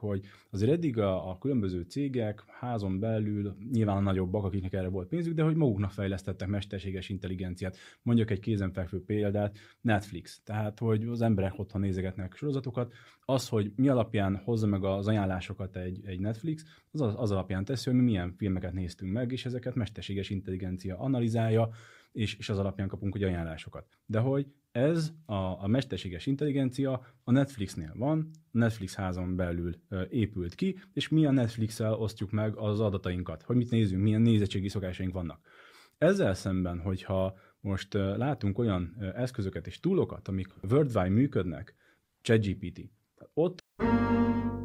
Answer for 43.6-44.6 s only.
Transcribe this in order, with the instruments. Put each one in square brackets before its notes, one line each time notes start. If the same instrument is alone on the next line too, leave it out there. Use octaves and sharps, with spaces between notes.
[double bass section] G1 A#3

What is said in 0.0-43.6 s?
hogy azért eddig a, a különböző cégek házon belül nyilván nagyobbak, akiknek erre volt pénzük, de hogy maguknak fejlesztettek mesterséges intelligenciát. Mondjuk egy kézenfekvő példát, Netflix. Tehát, hogy az emberek otthon nézegetnek sorozatokat, az, hogy mi alapján hozza meg az ajánlásokat egy, egy Netflix, az, az alapján teszi, hogy mi milyen filmeket néztünk meg, és ezeket mesterséges intelligencia analizálja, és, és az alapján kapunk ugye ajánlásokat. De hogy ez a, a mesterséges intelligencia a Netflixnél van, Netflix házon belül ö, épült ki, és mi a Netflix-el osztjuk meg az adatainkat, hogy mit nézünk, milyen nézettségi szokásaink vannak. Ezzel szemben, hogyha most ö, látunk olyan ö, eszközöket és túlokat, amik worldwide működnek, ChatGPT, ott